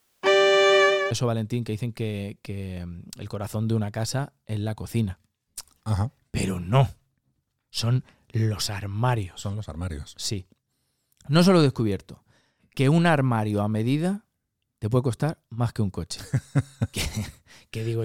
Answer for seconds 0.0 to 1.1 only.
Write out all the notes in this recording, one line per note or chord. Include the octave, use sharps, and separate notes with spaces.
G4 D5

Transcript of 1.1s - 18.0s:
eso, Valentín, que dicen que, que el corazón de una casa es la cocina. Ajá. Pero no, son los armarios. Son los armarios. Sí. No solo he descubierto que un armario a medida te puede costar más que un coche. ¿Qué, ¿Qué, digo